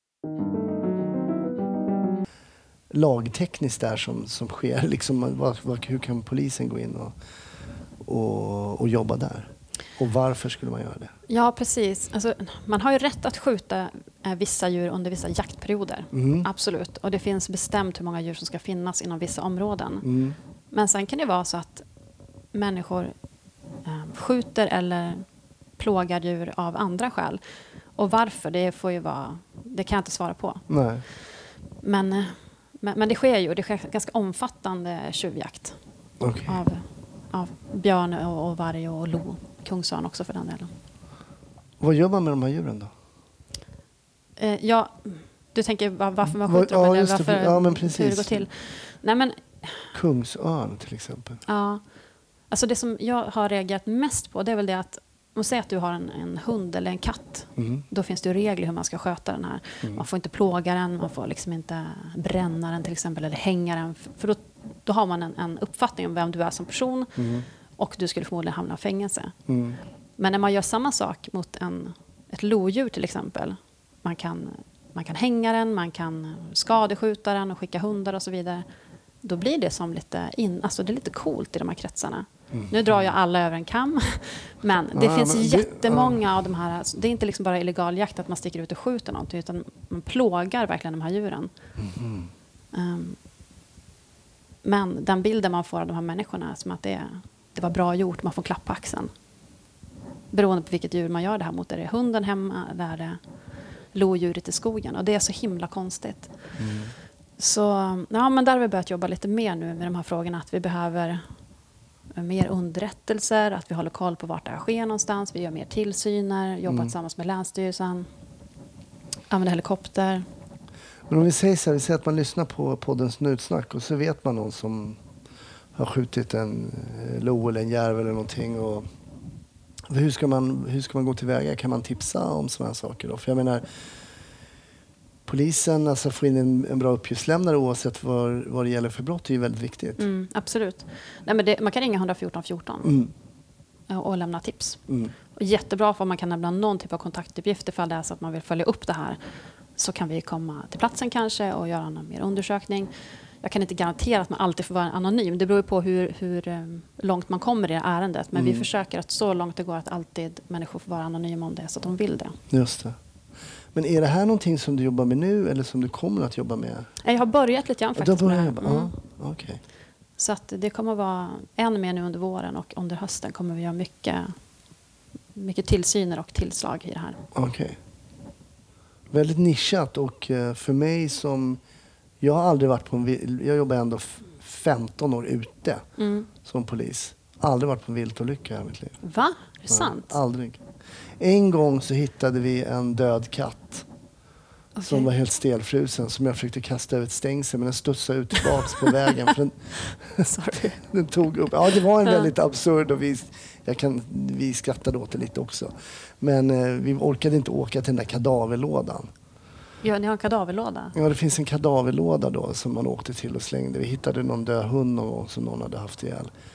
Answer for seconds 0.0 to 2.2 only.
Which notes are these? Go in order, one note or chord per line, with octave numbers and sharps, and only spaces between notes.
D#3
G2
A3
D#4
F#3
D#3
C4
E4
B3
G3
D#4
G3
F#3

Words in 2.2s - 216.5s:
lagtekniskt där som, som sker? Liksom, vad, hur kan polisen gå in och, och, och jobba där? Och varför skulle man göra det? Ja, precis. Alltså, man har ju rätt att skjuta vissa djur under vissa jaktperioder. Mm. Absolut. Och det finns bestämt hur många djur som ska finnas inom vissa områden. Mm. Men sen kan det vara så att människor eh, skjuter eller plågar djur av andra skäl. Och varför, det, får ju vara, det kan jag inte svara på. Nej. Men, eh, men, men det sker ju, det sker ganska omfattande tjuvjakt Okej. av, av björn och, och varg och lo. Kungsörn också för den delen. Vad gör man med de här djuren då? Eh, ja, du tänker va- varför man Vad- skjuter dem ja, eller det, varför, ja, men hur det precis. går till. Nej, men, Kungsörn till exempel. ja, alltså det som jag har reagerat mest på det är väl det att om säger att du har en, en hund eller en katt. Mm. Då finns det ju regler hur man ska sköta den här. Man får inte plåga den, man får liksom inte bränna den till exempel eller hänga den. För då, då har man en, en uppfattning om vem du är som person Mm. och du skulle förmodligen hamna i fängelse. Mm. Men när man gör samma sak mot en, ett lodjur till exempel. Man kan, man kan hänga den, man kan skadeskjuta den och skicka hundar och så vidare. Då blir det som lite, in, alltså det är lite coolt i de här kretsarna. Nu drar jag alla över en kam. Men det Ja, finns men det- jättemånga av de här. alltså, Det är inte liksom bara illegal jakt att man sticker ut och skjuter någonting. Utan man plågar verkligen de här djuren. Ehm, men den bilden man får av de här människorna som att det, det var bra gjort, man får klapp på axeln. Beroende på vilket djur man gör det här mot. Är det hunden hemma eller är det lodjuret i skogen? Och det är så himla konstigt. Så ja, men där har vi börjat jobba lite mer nu med de här frågorna. Att vi behöver mer underrättelser, att vi håller koll på vart det här sker någonstans. Vi gör mer tillsyner, jobbar tillsammans med Länsstyrelsen. Använder helikopter. Men om vi säger så här, vi säger att man lyssnar på podden Snutsnack och så vet man någon som har skjutit en eh, lo eller en järv eller någonting. Och hur, ska man, hur ska man gå tillväga? Kan man tipsa om sådana här saker? Då? För jag menar, polisen, alltså få in en, en bra uppgiftslämnare oavsett vad, vad det gäller för brott är ju väldigt viktigt. Mm, absolut. Nej, men det, man kan ringa 114 14 Mm. och, och lämna tips. Mm. Och jättebra för man kan lämna någon typ av kontaktuppgift ifall det är så att man vill följa upp det här. Så kan vi komma till platsen kanske och göra någon mer undersökning. Jag kan inte garantera att man alltid får vara anonym. Det beror på hur, hur eh, långt man kommer i ärendet. Men vi försöker att så långt det går att alltid människor får vara anonyma om det så att de vill det. Just det. Men är det här någonting som du jobbar med nu eller som du kommer att jobba med? Jag har börjat lite grann faktiskt jag här. jobba. Mm. Ja, okej. Så att det kommer att vara än mer nu under våren och under hösten kommer vi göra mycket, mycket tillsyner och tillslag i det här. Okej. Väldigt nischat och eh, för mig som... Jag har aldrig varit på en... Jag jobbar ändå f- 15 år ute Mm. som polis. Aldrig varit på en viltolycka i mitt liv. Va? Är det sant? Aldrig. En gång så hittade vi en död katt som Okej. var helt stelfrusen som jag försökte kasta över ett stängsel men den studsade ut tillbaks på vägen. För den, den tog upp. Ja, det var en väldigt absurd och vi, jag kan, vi skrattade åt det lite också. Men eh, vi orkade inte åka till den där kadaverlådan. Ja, ni har en kadaverlåda? Ja, det finns en kadaverlåda då som man åkte till och slängde. Vi hittade någon död hund någon gång som någon hade haft ihjäl.